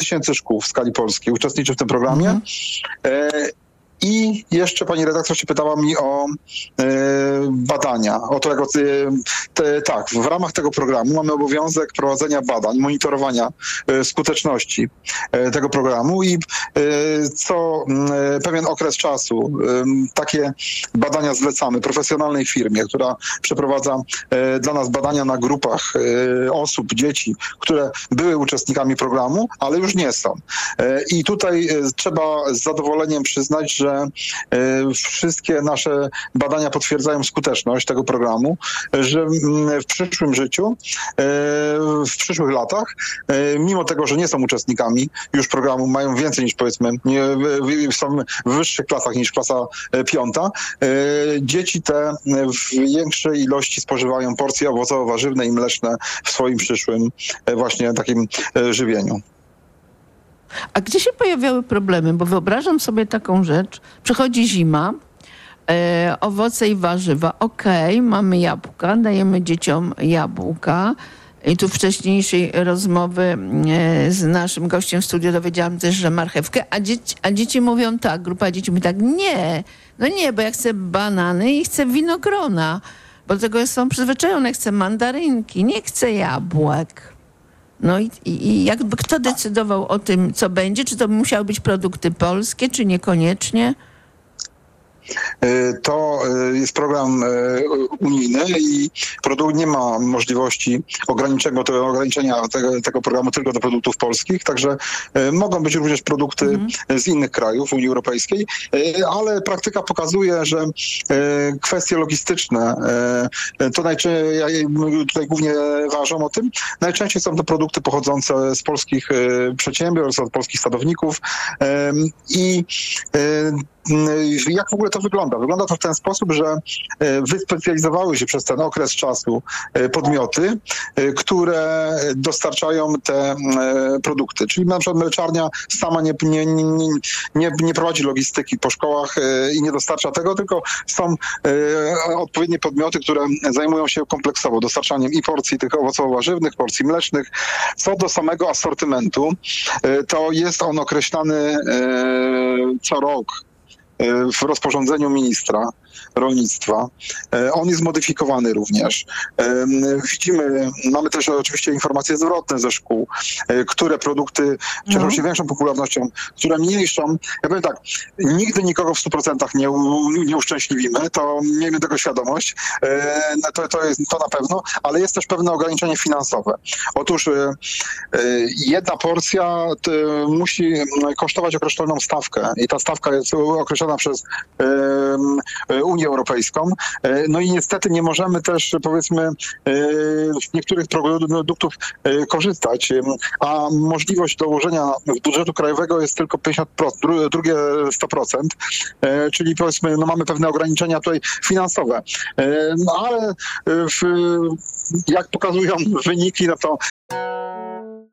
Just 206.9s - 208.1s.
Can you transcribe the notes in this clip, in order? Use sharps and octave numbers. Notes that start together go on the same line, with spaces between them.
F#3 B4
A3